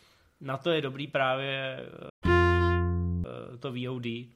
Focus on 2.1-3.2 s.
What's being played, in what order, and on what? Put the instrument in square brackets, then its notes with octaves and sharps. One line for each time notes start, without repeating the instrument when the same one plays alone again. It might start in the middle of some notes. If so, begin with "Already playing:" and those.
[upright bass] F2 [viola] F4